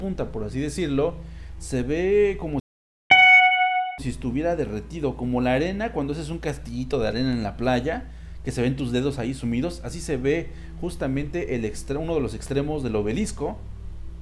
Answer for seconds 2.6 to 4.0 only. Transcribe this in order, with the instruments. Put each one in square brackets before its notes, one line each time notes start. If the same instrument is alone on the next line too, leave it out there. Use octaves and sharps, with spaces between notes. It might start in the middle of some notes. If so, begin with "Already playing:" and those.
[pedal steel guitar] F#5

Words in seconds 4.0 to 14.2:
si estuviera derretido, como la arena cuando haces un castillito de arena en la playa, que se ven tus dedos ahí sumidos, así se ve justamente el uno de los extremos del obelisco.